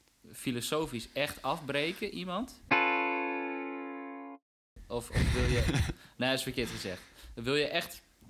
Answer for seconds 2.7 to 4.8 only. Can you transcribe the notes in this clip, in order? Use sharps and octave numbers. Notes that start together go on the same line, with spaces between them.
C#4 F4 A4 B4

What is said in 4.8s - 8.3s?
Of, of wil je, nee, dat is verkeerd gezegd. Dan wil je echt